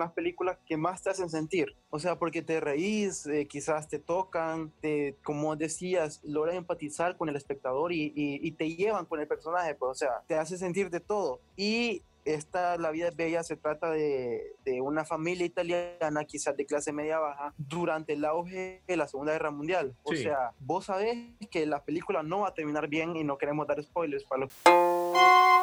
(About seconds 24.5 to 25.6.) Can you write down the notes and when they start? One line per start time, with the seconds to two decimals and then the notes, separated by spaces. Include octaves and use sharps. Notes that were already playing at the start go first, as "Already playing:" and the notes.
24.66 F3
25.15 F#4 C6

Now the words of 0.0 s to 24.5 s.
las películas que más te hacen sentir. O sea, porque te reís, eh, quizás te tocan, te, como decías, logran empatizar con el espectador y, y, y, te llevan con el personaje, pues, o sea, te hace sentir de todo. Y esta La vida es bella se trata de, de, una familia italiana, quizás de clase media baja, durante el auge de la Segunda Guerra Mundial. O sea, vos sabés que la película no va a terminar bien y no queremos dar spoilers para los